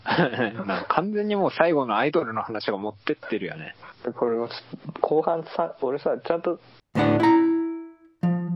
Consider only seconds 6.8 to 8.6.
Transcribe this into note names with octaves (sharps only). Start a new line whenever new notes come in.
D2 A2 B3 D4 F#5
E4 A#5
F3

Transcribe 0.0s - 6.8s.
なんか完全にもう最後のアイドルの話が持ってってるよね。これもちょっと後半さ、俺さ、ちゃんと